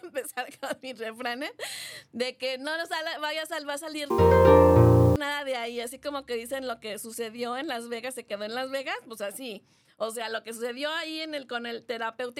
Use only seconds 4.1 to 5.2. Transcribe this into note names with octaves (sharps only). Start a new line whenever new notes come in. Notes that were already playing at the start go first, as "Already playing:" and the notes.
Already playing: A#3 F4 G4
F2 A#4
C5
D4 G4 A#4
A#2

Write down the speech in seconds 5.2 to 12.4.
nada de ahí, así como que dicen lo que sucedió en Las Vegas, se quedó en Las Vegas, pues así. O sea, lo que sucedió ahí en el, con el terapeuta